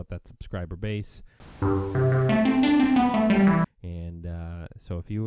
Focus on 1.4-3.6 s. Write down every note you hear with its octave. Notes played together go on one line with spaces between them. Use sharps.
G2
C3
C3
A3
C4
D4
C4
B3
A3
G3
E3